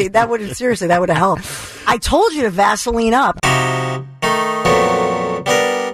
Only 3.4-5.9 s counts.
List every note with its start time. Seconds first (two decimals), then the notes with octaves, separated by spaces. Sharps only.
3.43 C3 F3 D#4 E4 F#4 G4
4.23 D#3 A3 D#4
4.65 F2 A#2 F#3 A3 B3
5.46 G3 B3 D4 A#4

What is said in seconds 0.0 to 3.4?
should. That would have seriously. That would have helped. I told you to Vaseline up.